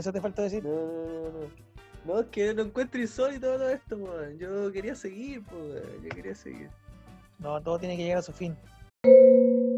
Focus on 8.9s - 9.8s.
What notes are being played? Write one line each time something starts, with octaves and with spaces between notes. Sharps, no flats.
A#3 B4 C5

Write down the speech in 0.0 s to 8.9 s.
Eso te faltó decir. No, no, no, no. No, es que lo encuentro insólito todo esto, weón. Yo quería seguir, pues, weón. Yo quería seguir. No, todo tiene que llegar a su fin.